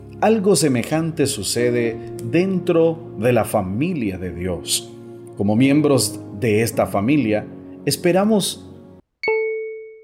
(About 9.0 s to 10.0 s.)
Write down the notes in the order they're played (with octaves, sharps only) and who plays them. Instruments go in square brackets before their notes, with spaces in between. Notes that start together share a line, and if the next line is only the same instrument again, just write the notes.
[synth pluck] A4 C#7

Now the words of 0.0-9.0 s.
Algo semejante sucede dentro de la familia de Dios. Como miembros de esta familia, esperamos